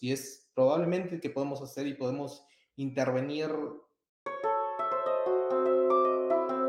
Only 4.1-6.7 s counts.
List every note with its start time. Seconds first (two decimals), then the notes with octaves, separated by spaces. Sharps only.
4.26 C#5
4.43 A4
4.79 E5
4.91 C5
5.06 D#5
5.26 F#4
5.50 C4
5.66 E5
5.90 D6
6.05 D#5
6.30 E4
6.49 C4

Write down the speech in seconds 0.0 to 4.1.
Y es probablemente que podemos hacer y podemos intervenir